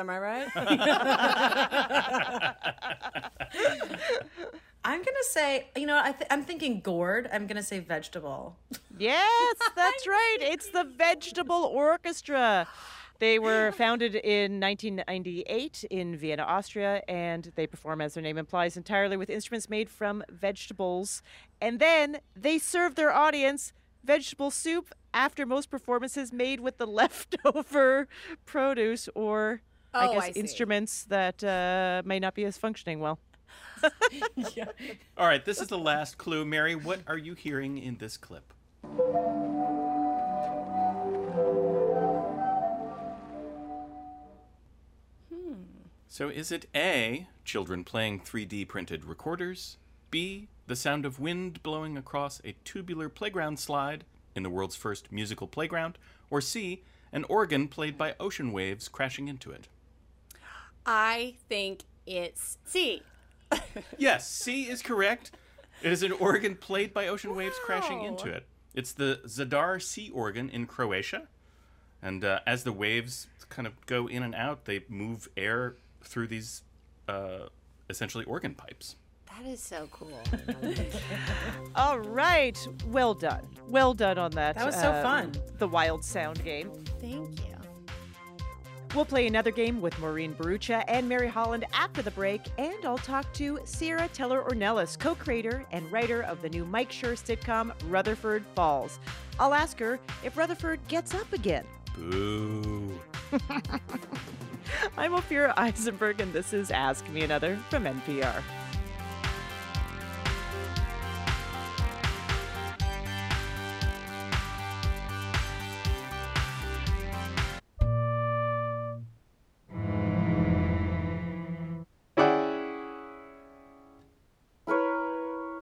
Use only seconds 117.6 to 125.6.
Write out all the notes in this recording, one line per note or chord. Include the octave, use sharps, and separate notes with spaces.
A#2 D5
F1 G#2 E3 F3
C#4 E4 G#4 D5 F#5 G5
E4 A#4 B4 C#5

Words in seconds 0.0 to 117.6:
Am I right? I'm gonna say, you know, I th- I'm thinking gourd. I'm gonna say vegetable. Yes, that's right. It's the Vegetable Orchestra. They were founded in 1998 in Vienna, Austria, and they perform, as their name implies, entirely with instruments made from vegetables. And then they serve their audience vegetable soup after most performances made with the leftover produce or, I Oh, guess, I instruments that uh, may not be as functioning well. All right, this is the last clue. Mary, what are you hearing in this clip? So is it A, children playing 3D printed recorders, B, the sound of wind blowing across a tubular playground slide in the world's first musical playground, or C, an organ played by ocean waves crashing into it? I think it's C. Yes, C is correct. It is an organ played by ocean waves crashing into it. It's the Zadar Sea organ in Croatia. And uh, as the waves kind of go in and out, they move air through these uh, essentially organ pipes. That is so cool. All right. Well done. Well done on that. That was so uh, fun. The wild sound game. Thank you. We'll play another game with Maureen Bharoocha and Mary Holland after the break, and I'll talk to Sierra Teller Ornelas, co creator and writer of the new Mike Schur sitcom Rutherford Falls. I'll ask her if Rutherford gets up again. Boo. I'm Ophira Eisenberg, and this is Ask Me Another from NPR.